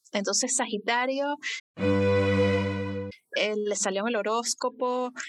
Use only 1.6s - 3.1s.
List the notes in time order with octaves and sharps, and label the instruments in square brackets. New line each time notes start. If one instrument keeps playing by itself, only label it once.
[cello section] G2 B4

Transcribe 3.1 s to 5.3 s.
eh, le salió en el horóscopo